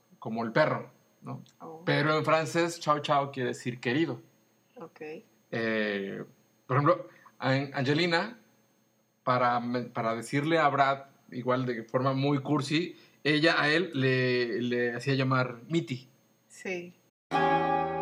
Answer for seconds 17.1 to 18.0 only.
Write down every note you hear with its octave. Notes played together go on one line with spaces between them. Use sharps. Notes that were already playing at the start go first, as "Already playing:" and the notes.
E2 C#4 G4 G#5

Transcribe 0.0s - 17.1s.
como el perro, ¿no? Oh, Pero en francés, chao, chao quiere decir querido. ok. Eh, por ejemplo, An- Angelina, para, para decirle a Brad, igual de forma muy cursi, ella a él le, le hacía llamar Mitty. Sí.